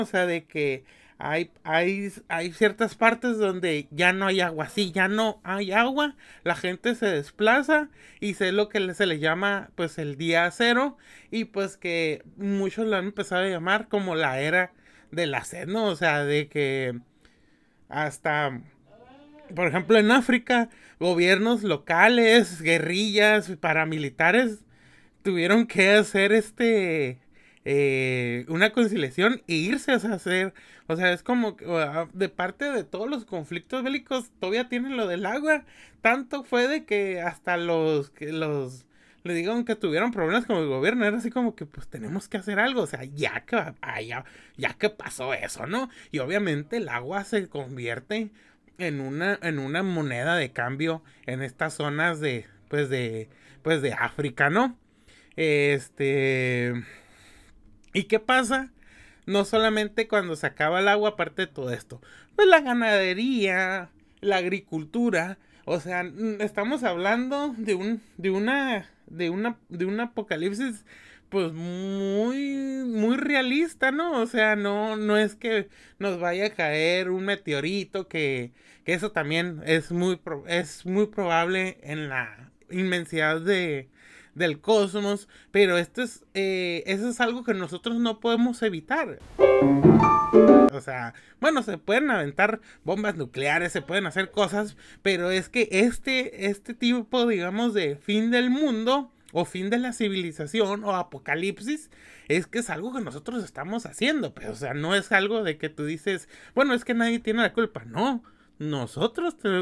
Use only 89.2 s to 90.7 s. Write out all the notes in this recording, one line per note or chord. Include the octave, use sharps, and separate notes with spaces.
G4 C5 C#5
C#3
D#2 A2 D#3 F3
A5 D6
A3 F4 G#4 D5
B3 C#4 D4 G4 G#4 F#5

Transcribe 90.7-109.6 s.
O sea, bueno, se pueden aventar bombas nucleares, se pueden hacer cosas, pero es que este, este tipo, digamos, de fin del mundo, o fin de la civilización o apocalipsis, es que es algo que nosotros estamos haciendo, pero o sea, no es algo de que tú dices, bueno, es que nadie tiene la culpa, no, nosotros